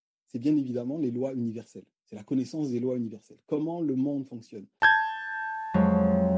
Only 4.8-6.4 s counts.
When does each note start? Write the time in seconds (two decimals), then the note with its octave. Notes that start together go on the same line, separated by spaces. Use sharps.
4.82 A5 G6 G#6
5.74 F2 F#3 G#3